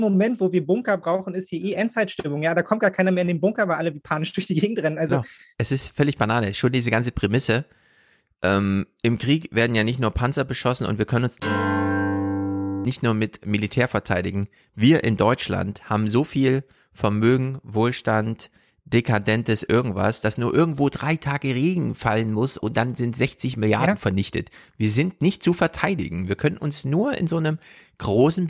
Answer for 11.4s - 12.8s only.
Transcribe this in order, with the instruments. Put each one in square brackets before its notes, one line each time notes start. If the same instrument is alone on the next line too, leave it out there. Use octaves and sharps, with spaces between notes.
[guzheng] G2 A3 C5 C6